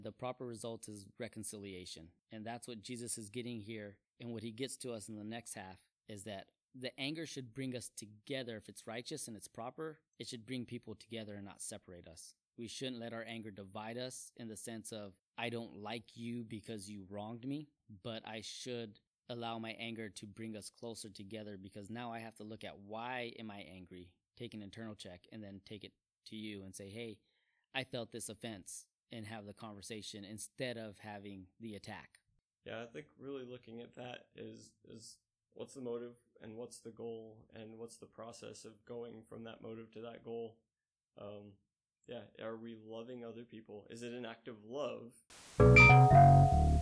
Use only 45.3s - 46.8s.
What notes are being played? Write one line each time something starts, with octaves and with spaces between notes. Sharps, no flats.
C2 B2 G#4 B4 D5
A#5 D#6 D7
C3 F#5
F#1 C#3 E5 F5
D1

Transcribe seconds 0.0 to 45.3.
The proper result is reconciliation. And that's what Jesus is getting here. And what he gets to us in the next half is that the anger should bring us together. If it's righteous and it's proper, it should bring people together and not separate us. We shouldn't let our anger divide us in the sense of, I don't like you because you wronged me, but I should allow my anger to bring us closer together because now I have to look at why am I angry, take an internal check, and then take it to you and say, hey, I felt this offense and have the conversation instead of having the attack. Yeah, I think really looking at that is is what's the motive and what's the goal and what's the process of going from that motive to that goal. Um, yeah, are we loving other people? Is it an act of love